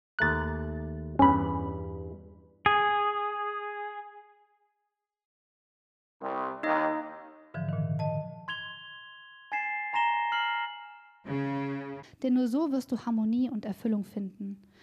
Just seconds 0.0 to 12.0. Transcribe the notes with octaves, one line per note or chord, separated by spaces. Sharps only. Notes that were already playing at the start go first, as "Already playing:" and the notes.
D#2 A3 A#5 F#6 A6
E2 G2 C#4 B5
G#4
C2
D#2 D#4 D#5
G#2 D3 E3 F3
A#2 D#3
D#5 A5
C6 G#6 F7 G7
G#5 G#6 A6 B6 C7 E7
G#5 A#5 C6 A#6 E7 G7
F6 C7 F#7
C#3